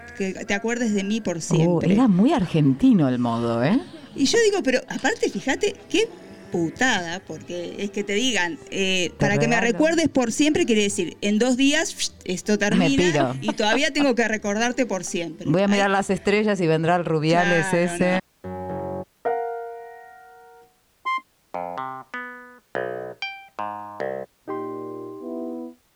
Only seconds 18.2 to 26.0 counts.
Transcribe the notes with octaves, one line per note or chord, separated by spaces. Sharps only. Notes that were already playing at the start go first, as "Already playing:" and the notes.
F#2
F#1
A#4 F5 F#5
C6
F2
C3
B3
B1
G5
G#2
C2
A#2 D#4 G4 C6
B3 E4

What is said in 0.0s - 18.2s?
que te acuerdes de mí por Oh, siempre. era muy argentino el modo, ¿eh? Y yo digo, pero aparte, fíjate, qué putada, porque es que te digan, eh, para que me recuerdes por siempre, quiere decir, en dos días esto termina piro. y todavía tengo que recordarte por siempre. Voy a Ahí- mirar las estrellas y vendrá el Rubiales Claro, ese.